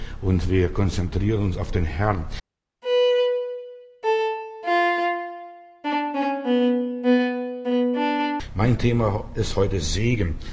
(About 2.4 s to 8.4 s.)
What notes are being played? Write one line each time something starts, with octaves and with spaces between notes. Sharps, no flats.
B4
A4
F4
D4
C#4
B3
B3
B3
D4